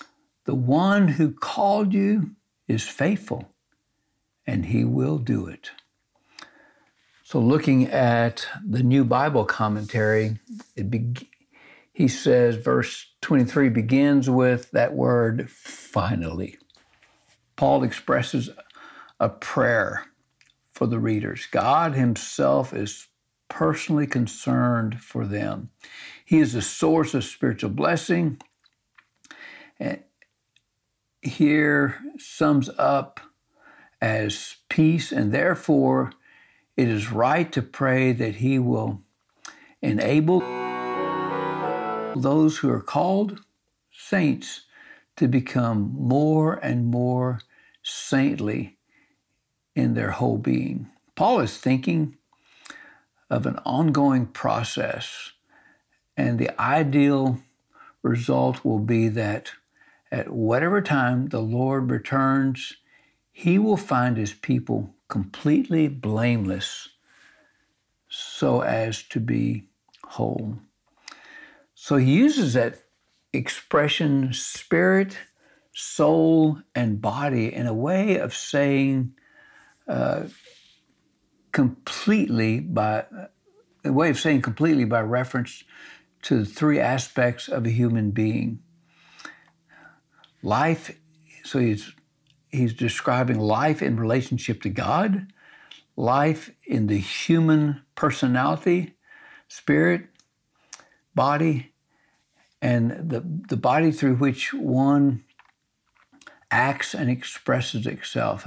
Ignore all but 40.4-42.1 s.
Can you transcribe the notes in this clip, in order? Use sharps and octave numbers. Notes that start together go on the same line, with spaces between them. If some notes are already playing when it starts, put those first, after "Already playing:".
Already playing: B2 F#3
D#4 F#4
F#2 D#3 F#3
G4 B4
A2 E3 F#4 A4